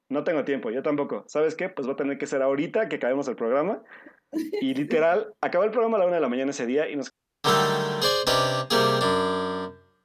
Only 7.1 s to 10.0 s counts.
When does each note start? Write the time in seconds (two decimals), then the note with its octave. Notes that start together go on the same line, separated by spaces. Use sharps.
7.44 D3 D#3 F#3 G3 A3 A4
8.02 G#4 C5 D5 G#5
8.27 C3 C#4 D4 B4 D#5
8.71 C3 G3 A#3 G#4
9.01 F#2 D4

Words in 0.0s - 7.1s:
No tengo tiempo, yo tampoco. ¿Sabes qué? Pues va a tener que ser ahorita que acabemos el programa. Y literal, acabó el programa a la 1 de la mañana ese día y nos